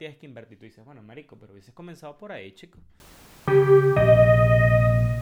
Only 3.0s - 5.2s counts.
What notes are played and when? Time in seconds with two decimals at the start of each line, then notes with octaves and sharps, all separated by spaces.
3.47 C#3 G4
3.96 A#1 C3 D#5